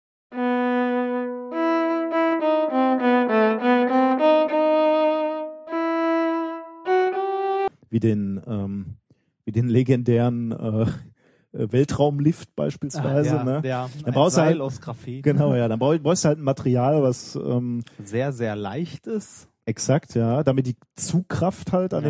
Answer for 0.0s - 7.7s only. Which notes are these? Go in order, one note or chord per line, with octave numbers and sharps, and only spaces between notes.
B3
E4
E4
D#4
C4
B3
A3
B3
C4
D#4
D#4
E4
F#4
G4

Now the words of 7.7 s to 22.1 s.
wie den, ähm, wie den legendären äh, äh, Weltraumlift beispielsweise, ja, ne? ja. Dann brauchst du Seil halt- aus Graphen. Genau, ja. Dann brauch- brauchst du halt ein Material, was ähm, Sehr, sehr leicht ist. exakt, ja, damit die Zugkraft halt an Ja.